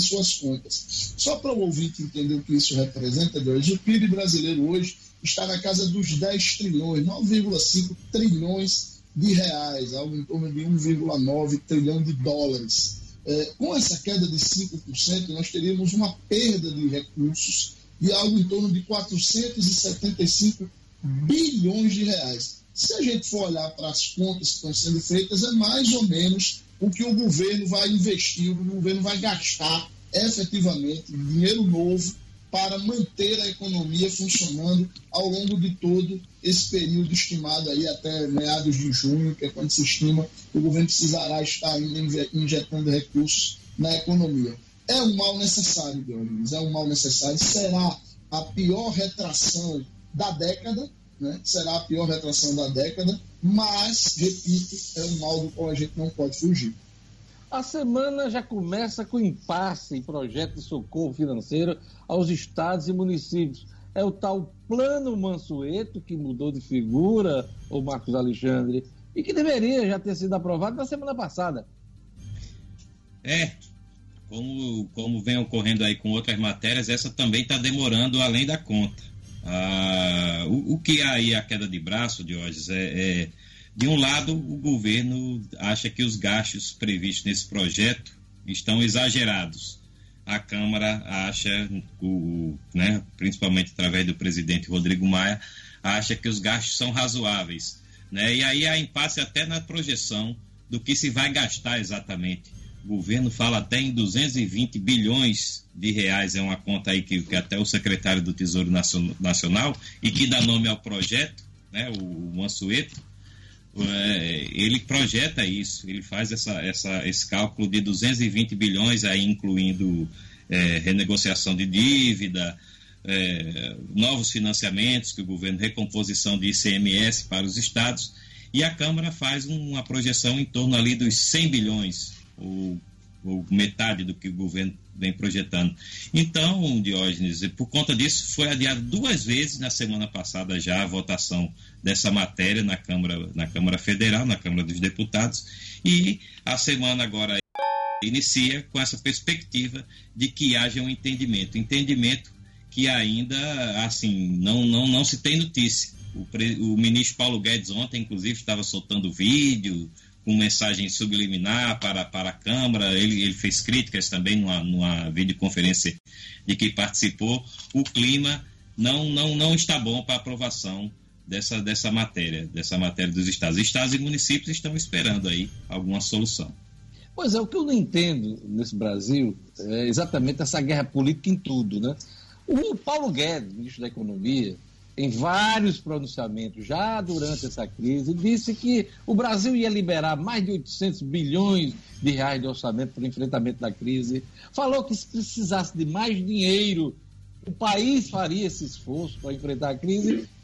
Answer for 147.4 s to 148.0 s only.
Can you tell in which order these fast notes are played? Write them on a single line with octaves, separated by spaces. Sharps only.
G#5 C#5 A5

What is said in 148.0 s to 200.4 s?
inicia com essa perspectiva de que haja um entendimento, entendimento que ainda assim não não não se tem notícia. O, pre, o ministro Paulo Guedes ontem, inclusive, estava soltando vídeo com mensagem subliminar para, para a Câmara. Ele, ele fez críticas também numa, numa videoconferência de que participou. O clima não, não, não está bom para aprovação dessa, dessa matéria, dessa matéria dos estados. Estados e municípios estão esperando aí alguma solução. Pois é, o que eu não entendo nesse Brasil é exatamente essa guerra política em tudo, né? O Paulo Guedes, ministro da Economia, em vários pronunciamentos já durante essa crise, disse que o Brasil ia liberar mais de 800 bilhões de reais de orçamento para o enfrentamento da crise. Falou que se precisasse de mais dinheiro, o país faria esse esforço para enfrentar a crise